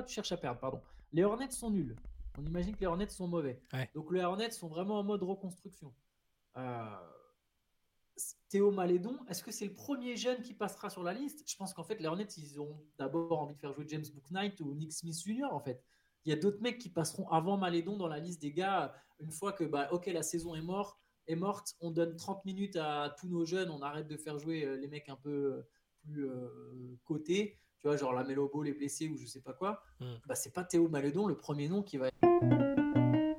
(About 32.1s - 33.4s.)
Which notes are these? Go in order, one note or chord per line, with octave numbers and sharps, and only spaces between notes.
F4
B2 E4
D4
C#4
D4
B2 D4
D#4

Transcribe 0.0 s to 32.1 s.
tu cherches à perdre, pardon. Les Hornets sont nuls. On imagine que les Hornets sont mauvais. Donc les Hornets sont vraiment en mode reconstruction. Euh, Théo Malédon, est-ce que c'est le premier jeune qui passera sur la liste? Je pense qu'en fait, les Hornets, ils ont d'abord envie de faire jouer James Booknight ou Nick Smith Jr. en fait il y a d'autres mecs qui passeront avant Malédon dans la liste des gars une fois que, bah, ok, la saison est morte, est morte, on donne 30 minutes à tous nos jeunes, on arrête de faire jouer euh, les mecs un peu euh, plus euh, cotés, tu vois, genre la Mélobo, les blessés ou je sais pas quoi. Hmm. Bah, c'est pas Théo Malédon le premier nom qui va